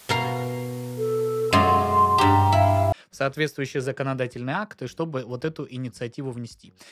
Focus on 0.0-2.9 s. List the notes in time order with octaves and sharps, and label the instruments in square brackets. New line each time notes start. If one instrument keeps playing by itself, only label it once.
[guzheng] B2 A#4 F5
[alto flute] A4
[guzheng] F#2 G#3 F4 [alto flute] C6
[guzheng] G2 G4 [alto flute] A#5
[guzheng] E4 [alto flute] F5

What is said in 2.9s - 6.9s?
соответствующие законодательные акты, чтобы вот эту инициативу внести.